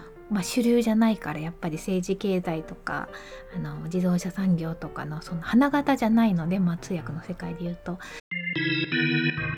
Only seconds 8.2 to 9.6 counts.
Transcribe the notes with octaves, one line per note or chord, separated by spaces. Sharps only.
F3
C#3 E3 D#4 E4
D3 D#3 B3 E4
G#1 C#2 G#2 C3 D#3